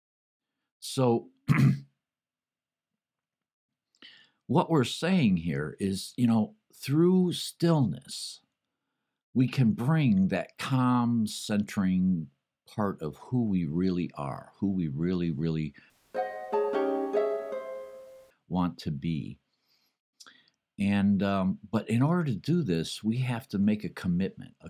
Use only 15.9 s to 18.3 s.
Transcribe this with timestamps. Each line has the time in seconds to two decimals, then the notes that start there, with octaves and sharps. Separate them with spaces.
16.14 C5 D#5 F#5
16.52 G#4 C#5 A5
16.73 C#4 D#4 G4 C#5
17.13 G#4 C#5 E5
17.52 C5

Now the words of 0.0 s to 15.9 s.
So, what we're saying here is, you know, through stillness, we can bring that calm, centering part of who we really are, who we really, really